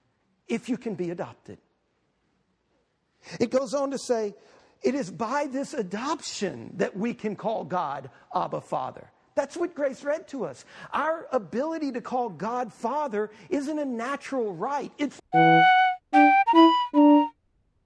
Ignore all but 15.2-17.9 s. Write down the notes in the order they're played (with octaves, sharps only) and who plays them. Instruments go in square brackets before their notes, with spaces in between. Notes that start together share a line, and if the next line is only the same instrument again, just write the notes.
[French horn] E3 [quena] F#5
[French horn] D4 [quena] G5
[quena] A#5
[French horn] E4 [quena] B5
[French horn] D4 [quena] A#5 B5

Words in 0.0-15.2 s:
if you can be adopted. It goes on to say, it is by this adoption that we can call God Abba Father. That's what Grace read to us. Our ability to call God Father isn't a natural right. It's